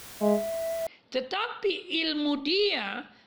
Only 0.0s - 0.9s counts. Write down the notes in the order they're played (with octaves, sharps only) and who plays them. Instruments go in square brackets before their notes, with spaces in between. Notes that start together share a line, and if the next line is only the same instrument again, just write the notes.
[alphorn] G#3 [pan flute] E5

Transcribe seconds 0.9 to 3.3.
Tetapi ilmu dia